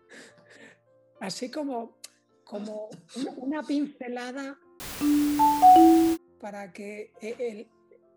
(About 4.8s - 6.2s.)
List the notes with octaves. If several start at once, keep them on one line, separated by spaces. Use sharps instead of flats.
D4
A5
F#5
E4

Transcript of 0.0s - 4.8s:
así como, como una pincelada